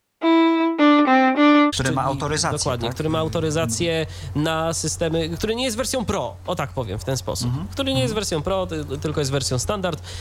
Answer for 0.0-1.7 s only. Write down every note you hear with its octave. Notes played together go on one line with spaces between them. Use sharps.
E4
D4
C4
D4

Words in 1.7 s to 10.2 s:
Który czyli, ma autoryzację. Dokładnie, tak? który ma autoryzację na systemy, który nie jest wersją Pro, o tak powiem w ten sposób. Mhm. Który nie jest wersją Pro, tylko jest wersją standard.